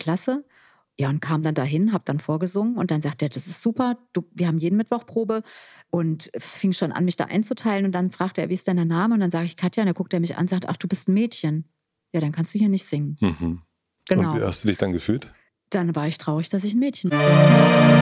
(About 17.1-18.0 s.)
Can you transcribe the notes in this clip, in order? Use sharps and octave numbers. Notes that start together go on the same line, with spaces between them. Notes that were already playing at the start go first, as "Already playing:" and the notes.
Already playing: D3 D5
D#5
F3
D#5
A#3
D3